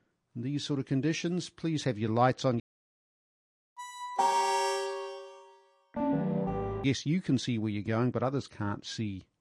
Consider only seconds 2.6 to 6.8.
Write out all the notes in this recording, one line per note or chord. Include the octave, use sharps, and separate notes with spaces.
B5
G4 C#5 G5 A#5
A#3 C#4 D4
G2 D#3 F#3 A3
G#1 G4